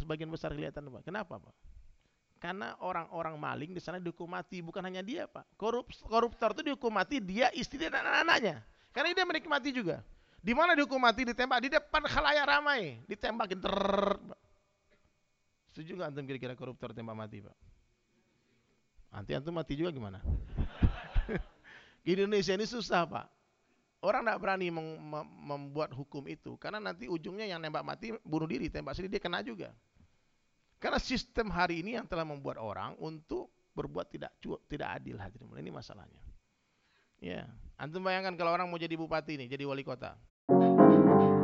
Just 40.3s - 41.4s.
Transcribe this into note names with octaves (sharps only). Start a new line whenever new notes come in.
C#3 F#3 A#3
G2 D#3 G#3 C4 E4
G2 D3 G3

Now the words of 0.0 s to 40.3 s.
Sebagian besar kelihatan pak. Kenapa pak karena orang-orang maling di sana dihukum mati, bukan hanya dia, Pak. Korup, koruptor itu dihukum mati dia, istri dan anak-anaknya. Karena dia menikmati juga. Di mana dihukum mati ditembak di depan khalayak ramai, ditembakin. Setuju nggak antum kira-kira koruptor tembak mati, Pak? Nanti antum mati juga gimana? di Indonesia ini susah, Pak. Orang tidak berani membuat hukum itu karena nanti ujungnya yang nembak mati bunuh diri, tembak sendiri dia kena juga. Karena sistem hari ini yang telah membuat orang untuk berbuat tidak tidak adil hadirin. Ini masalahnya. Ya, antum bayangkan kalau orang mau jadi bupati ini, jadi wali kota,